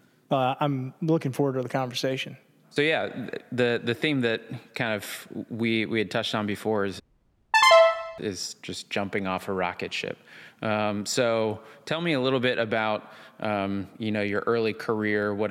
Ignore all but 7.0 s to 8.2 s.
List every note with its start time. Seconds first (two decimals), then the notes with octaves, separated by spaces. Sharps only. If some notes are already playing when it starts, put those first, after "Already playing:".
7.54 A5
7.62 C6
7.71 E5